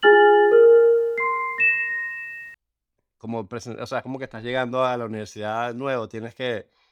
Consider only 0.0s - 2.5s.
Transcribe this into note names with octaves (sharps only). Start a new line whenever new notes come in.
F4 G#4 G#5 F6 A6 F#7
A#4 F6
C6 C7
A#6 E7